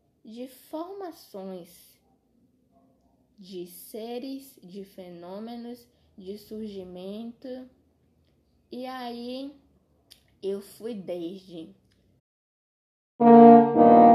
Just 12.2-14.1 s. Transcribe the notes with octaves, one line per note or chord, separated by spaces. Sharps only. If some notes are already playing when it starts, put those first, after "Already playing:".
D3 A#3
G2 A#2 D#3 A#3 B3 D#4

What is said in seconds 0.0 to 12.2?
de formações de seres, de fenômenos, de surgimento. E aí eu fui desde.